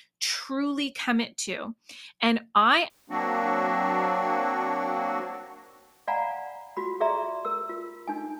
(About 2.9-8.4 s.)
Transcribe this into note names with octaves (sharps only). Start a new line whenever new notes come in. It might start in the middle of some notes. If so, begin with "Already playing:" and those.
F#3 A#3 C4 D4 F#4
D5 F5 F#5 G#5 A#5 B5
F4 F#4 B5
G#4 D5 E5 A#5 C6
A#4 E6
F4
D4 D#4 G#5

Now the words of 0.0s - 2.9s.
truly commit to. And I